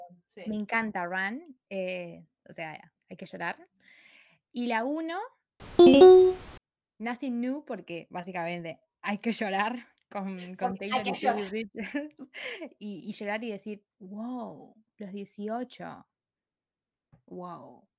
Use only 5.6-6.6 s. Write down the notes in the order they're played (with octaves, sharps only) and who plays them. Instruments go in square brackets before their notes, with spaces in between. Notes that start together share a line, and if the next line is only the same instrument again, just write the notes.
[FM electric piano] F4
C4
C#4
F#4